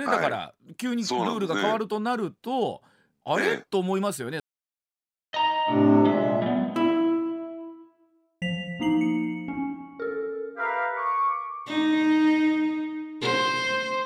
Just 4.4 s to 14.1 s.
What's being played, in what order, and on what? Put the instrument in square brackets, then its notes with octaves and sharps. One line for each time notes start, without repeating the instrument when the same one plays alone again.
[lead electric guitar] D#5 A#5
[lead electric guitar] A2 [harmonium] C3 D4
[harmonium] A#2 E5 [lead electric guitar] G#3
[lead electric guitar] G3 B3
[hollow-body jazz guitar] E4
[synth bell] F3 B6 F7
F3 A#3 D#4 C7 F#7
C#7
C#4
A4 A#4
[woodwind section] G4 A#4 B4 E5 F5
C#6 D6
[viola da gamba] D#4
C5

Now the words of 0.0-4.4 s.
だから、急にルールが変わるとなると。あれ、え？えと思いますよね。